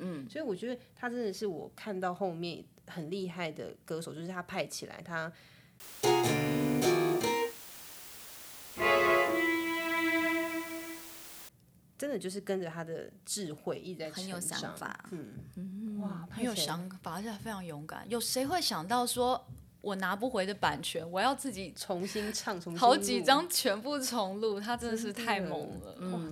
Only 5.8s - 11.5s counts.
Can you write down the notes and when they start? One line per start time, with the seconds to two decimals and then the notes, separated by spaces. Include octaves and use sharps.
6.03 C3 F4 G#4 F#5 G#5 A#5
6.23 D#2 B2 D3 A#3 B3
6.82 D#3 F3 E4 F#4 G#4 D5
7.21 C4 A#4
8.79 F4 G#4 A4 B4 C#5 E5
9.27 E4